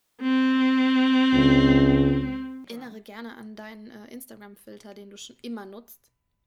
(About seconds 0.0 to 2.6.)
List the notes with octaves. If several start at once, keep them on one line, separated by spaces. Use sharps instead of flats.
C4
C#2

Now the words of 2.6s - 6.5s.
erinnere gerne an deinen äh, Instagram-Filter, den du schon immer nutzt.